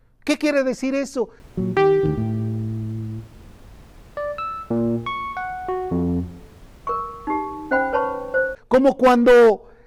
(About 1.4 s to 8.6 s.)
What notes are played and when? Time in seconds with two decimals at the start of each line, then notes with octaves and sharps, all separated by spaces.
1.57 A#2 F#3
1.77 D#3 G4
2.03 D2 D3 D#3
2.17 A2
4.17 D5
4.38 E6
4.70 A#2
5.06 C#6
5.37 F#5
5.68 F#4
5.91 F2
6.87 A#4 C#6
7.27 D#4 G4
7.71 C#4 C5 F#5 G5 B5
7.93 B4 C#5 A5 B5 C#6
8.34 C5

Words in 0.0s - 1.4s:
¿Qué quiere decir eso?